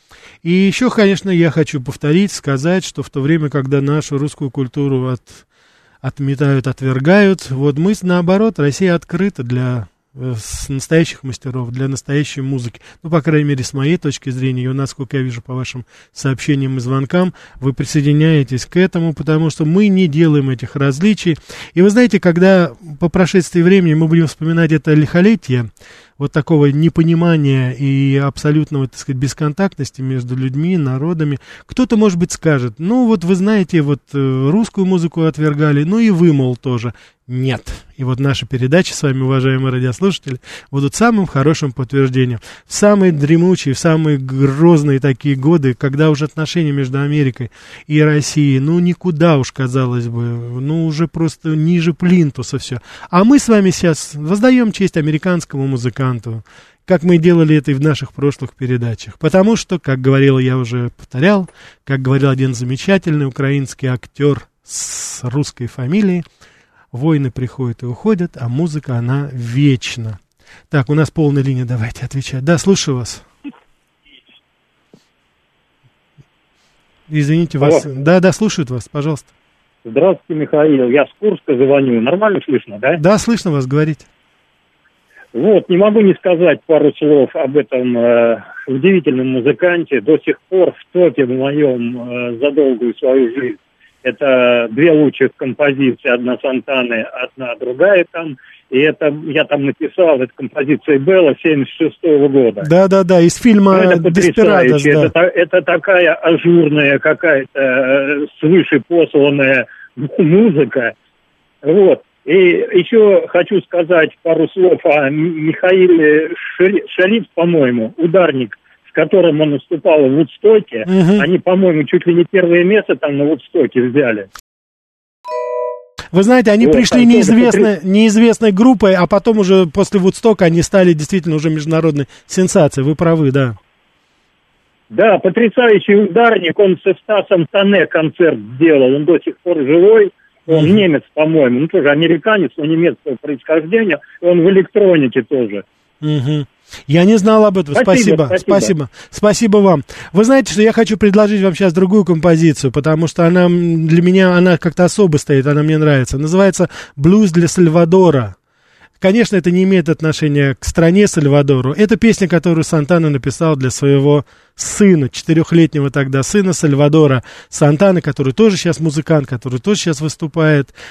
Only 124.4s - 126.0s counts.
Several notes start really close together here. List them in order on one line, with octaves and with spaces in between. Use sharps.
B5 D#5 B4 D5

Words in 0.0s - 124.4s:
И еще, конечно, я хочу повторить, сказать, что в то время, когда нашу русскую культуру от, отметают, отвергают, вот мы, наоборот, Россия открыта для э, с настоящих мастеров для настоящей музыки. Ну, по крайней мере, с моей точки зрения, и у нас, сколько я вижу по вашим сообщениям и звонкам, вы присоединяетесь к этому, потому что мы не делаем этих различий. И вы знаете, когда по прошествии времени мы будем вспоминать это лихолетие, вот такого непонимания и абсолютного, так сказать, бесконтактности между людьми, народами. Кто-то, может быть, скажет, ну вот вы знаете, вот э, русскую музыку отвергали, ну и вы, мол, тоже. Нет. И вот наши передачи с вами, уважаемые радиослушатели, будут самым хорошим подтверждением. В самые дремучие, в самые грозные такие годы, когда уже отношения между Америкой и Россией, ну, никуда уж, казалось бы, ну, уже просто ниже плинтуса все. А мы с вами сейчас воздаем честь американскому музыканту, как мы делали это и в наших прошлых передачах. Потому что, как говорил я уже повторял, как говорил один замечательный украинский актер с русской фамилией, Войны приходят и уходят, а музыка, она вечна. Так, у нас полная линия, давайте отвечать. Да, слушаю вас. Извините вас. Алло. Да, да, слушают вас, пожалуйста. Здравствуйте, Михаил. Я с Курска звоню. Нормально слышно, да? Да, слышно вас, говорите. Вот, не могу не сказать пару слов об этом э, удивительном музыканте. До сих пор в топе в моем э, за долгую свою жизнь. Это две лучших композиции, одна Сантаны, одна другая там. И это, я там написал, это композиция Белла 76 года. Да, да, да, из фильма Ну, это Деспирадос, да. Это, это такая ажурная какая-то э, свыше посланная музыка. Вот. И еще хочу сказать пару слов о Михаиле Шариф, по-моему, ударник, с которым он выступал в Вудстоке. Мгм. Они, по-моему, чуть ли не первое место там на Вудстоке взяли.